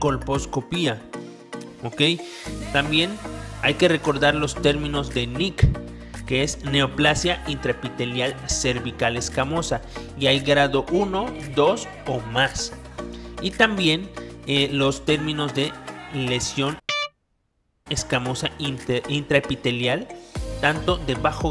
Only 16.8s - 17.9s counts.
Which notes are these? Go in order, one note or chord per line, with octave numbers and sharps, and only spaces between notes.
D5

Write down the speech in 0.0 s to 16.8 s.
colposcopía. ¿Ok? También hay que recordar los términos de NIC, que es neoplasia intraepitelial cervical escamosa, y hay grado 1, 2 o más. Y también eh, los términos de lesión